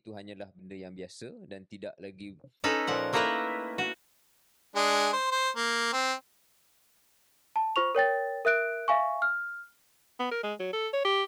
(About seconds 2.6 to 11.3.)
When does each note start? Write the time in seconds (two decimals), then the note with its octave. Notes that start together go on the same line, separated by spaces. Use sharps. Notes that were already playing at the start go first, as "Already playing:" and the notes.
2.64 C#4 D#4 A4 B4
2.87 A#2 F3 F#5
3.13 A3 A#3 D#4 E4 A#4 B4
3.78 F#4
4.76 G#3 D4 G#4
5.13 C5
5.31 C5
5.56 A#3
5.93 C4
7.56 A5
7.76 F4 C5 C#6 F7
7.95 A#4 C#5 G5 A6
8.45 A#4 E5 F#6 D7
8.88 E5 F5 G#5 C#6
9.22 F6
10.20 B3
10.31 A#4
10.43 G#3
10.60 F#3
10.73 A4
10.93 C#5
11.05 G4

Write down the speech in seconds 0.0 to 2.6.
itu hanyalah benda yang biasa dan tidak lagi